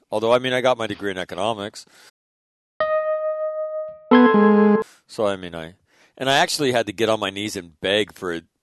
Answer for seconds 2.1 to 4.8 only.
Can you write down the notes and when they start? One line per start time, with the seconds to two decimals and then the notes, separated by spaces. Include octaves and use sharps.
2.80 D#5
4.11 B3 A4 C6 G#6
4.34 G#3